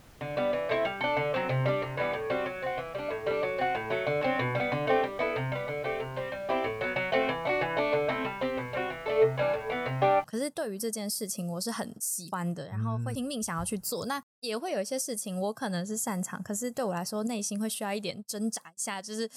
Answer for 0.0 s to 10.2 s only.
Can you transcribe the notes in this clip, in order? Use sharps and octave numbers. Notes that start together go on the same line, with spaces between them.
D3
G3 B3
E3
A3 C4 E4
G3
D4 A4
D3
F#3 C4
C3
G3 D4
C3
E3 G3 B3
A2
G3 C4 F#4
F#3
C4 F#4
E3
G3 D4
A2
G3 D4
F#3
C4 F#4
A2
F#3 A3
D3
F#3 C4
B2
G3 B3
D3
A3 C4 G4
G3
B3 E4 A4
C3
G3 B3
D3
A3 C4 G4
C3
G3 C4
G3
C4 E4 G4
A2
F#3 B3
F#3
A3 C4 F#4
E3
A3 D4 F#4
E3
A3 D4
D3
A3 C4 E4
G3
C4 G4
B2
G3 C4 F#4
E3
A3 D4 A4
C3
E3 G3 D4
A2
E3 B3
C3
G3 D4 G4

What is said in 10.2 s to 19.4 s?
可是对于这件事情，我是很喜欢的，然后会拼命想要去做。那也会有一些事情我可能是擅长，可是对我来说内心会需要一点挣扎一下，就是。